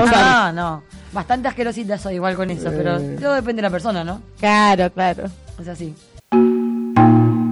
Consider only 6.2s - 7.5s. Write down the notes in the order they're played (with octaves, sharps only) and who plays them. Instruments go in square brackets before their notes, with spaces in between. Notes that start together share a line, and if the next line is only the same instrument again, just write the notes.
[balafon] A#3 F#4
[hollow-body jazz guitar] A#2 [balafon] A#3 D#4 G5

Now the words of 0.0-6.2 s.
enganchar. No, no. Bastante asquerosita soy igual con eso, pero Eh. todo depende de la persona, ¿no? Claro, claro. Es así.